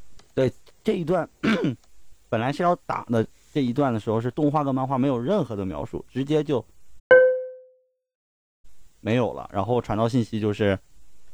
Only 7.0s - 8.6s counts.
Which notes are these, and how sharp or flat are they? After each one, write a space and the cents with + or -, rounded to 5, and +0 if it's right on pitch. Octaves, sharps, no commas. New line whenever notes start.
C5 -40